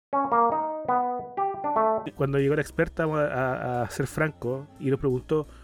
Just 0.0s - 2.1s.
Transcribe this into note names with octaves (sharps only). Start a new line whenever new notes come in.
C#4
A#3
D#4
B3
G4
D4
A3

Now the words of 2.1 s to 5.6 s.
Cuando llegó la experta a, a- a ser franco y nos preguntó,